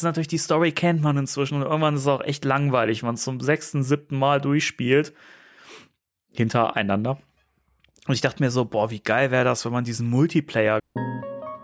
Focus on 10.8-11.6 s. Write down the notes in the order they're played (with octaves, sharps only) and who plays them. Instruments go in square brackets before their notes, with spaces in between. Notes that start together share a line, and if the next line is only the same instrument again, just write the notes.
[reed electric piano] B2 G#3 C4 A#5 G#6
C#5
D#5 C#6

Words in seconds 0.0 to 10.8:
natürlich, die Story kennt man inzwischen und irgendwann ist es auch echt langweilig, wenn man es zum sechsten, siebten Mal durchspielt. Hintereinander. Und ich dachte mir so, boah, wie geil wäre das, wenn man diesen Multiplayer